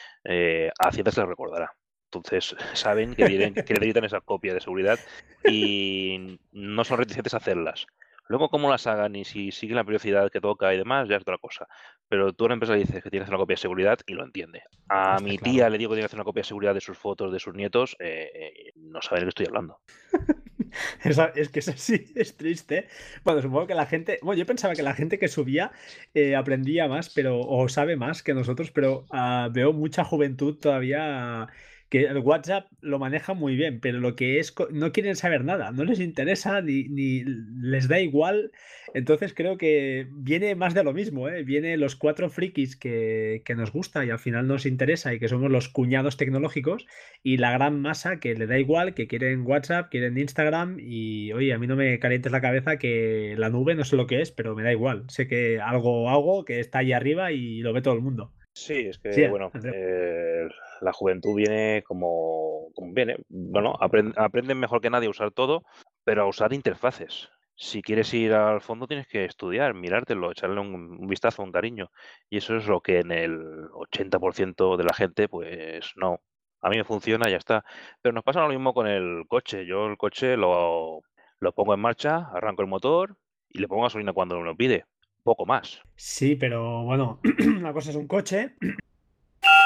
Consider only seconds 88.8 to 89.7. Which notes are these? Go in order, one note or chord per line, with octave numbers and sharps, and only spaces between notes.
G5 F6 E7 F7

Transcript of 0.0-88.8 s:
eh, Hacienda se la recordará. Entonces saben que, tienen, que necesitan esa copia de seguridad y no son reticentes a hacerlas. Luego, cómo las hagan y si siguen la velocidad que toca y demás, ya es otra cosa. Pero tú a una empresa le dices que tienes una copia de seguridad y lo entiende. A mi tía le digo que tiene que hacer una copia de seguridad de sus fotos, de sus nietos, eh, eh, no sabe de qué estoy hablando. es que es así, es triste. Bueno, supongo que la gente. Bueno, yo pensaba que la gente que subía eh, aprendía más, pero. o sabe más que nosotros, pero ah, veo mucha juventud todavía que el WhatsApp lo maneja muy bien, pero lo que es, no quieren saber nada, no les interesa ni, les da igual. Entonces creo que viene más de lo mismo, ¿eh? viene los cuatro frikis que, que, nos gusta y al final nos interesa y que somos los cuñados tecnológicos y la gran masa que le da igual, que quieren WhatsApp, quieren Instagram y oye, a mí no me calientes la cabeza que la nube no sé lo que es, pero me da igual. Sé que algo hago que está ahí arriba y lo ve todo el mundo. Sí, es que, bueno, eh, la juventud viene como, viene. Bueno, aprenden mejor que nadie a usar todo, pero a usar interfaces. Si quieres ir al fondo tienes que estudiar, mirártelo, echarle un, vistazo, un cariño. Y eso es lo que en el 80% de la gente, pues no. A mí me funciona, ya está. Pero nos pasa lo mismo con el coche. Yo el coche lo, lo pongo en marcha, arranco el motor y le pongo gasolina cuando me lo pide poco más. Sí, pero bueno, una cosa es un coche